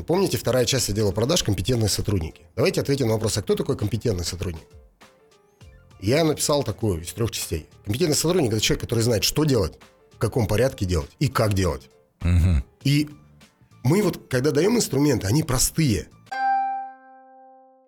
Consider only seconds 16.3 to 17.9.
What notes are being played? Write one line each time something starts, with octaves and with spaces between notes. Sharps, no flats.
C4 G5